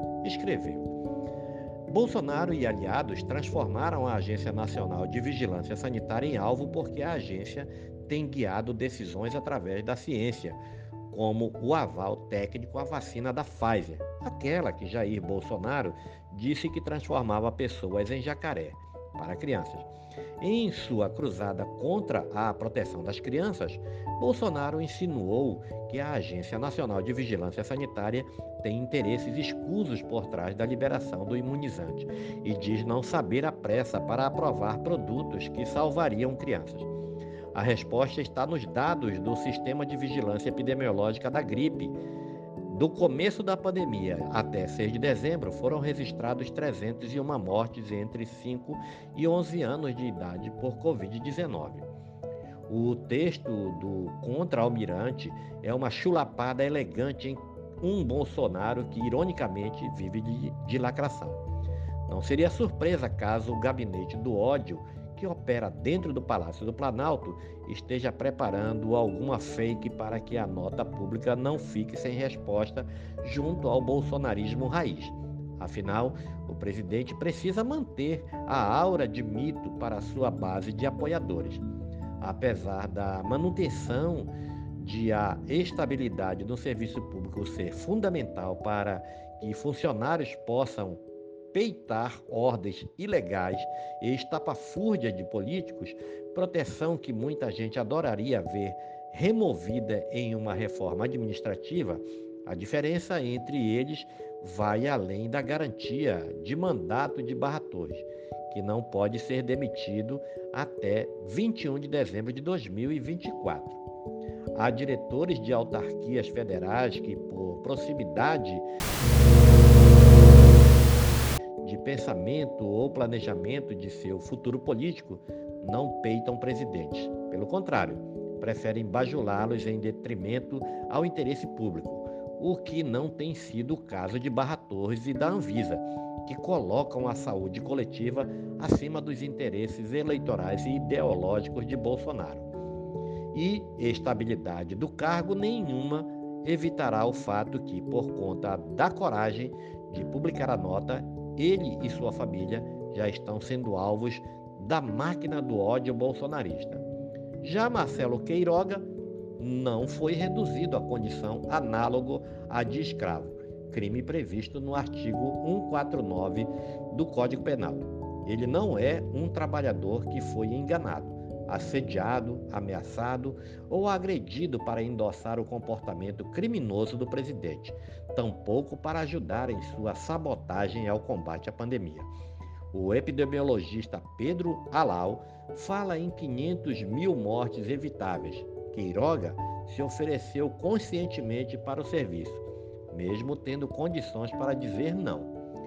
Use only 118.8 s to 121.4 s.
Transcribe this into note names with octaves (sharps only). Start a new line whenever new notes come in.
C#2 A#2